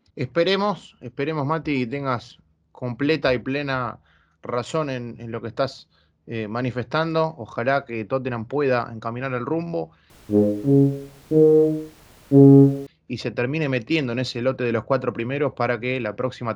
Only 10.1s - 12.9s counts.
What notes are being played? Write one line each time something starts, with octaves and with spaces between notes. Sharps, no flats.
G#2
C#3
D#3
C#3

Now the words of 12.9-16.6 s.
y se termine metiendo en ese lote de los cuatro primeros para que la próxima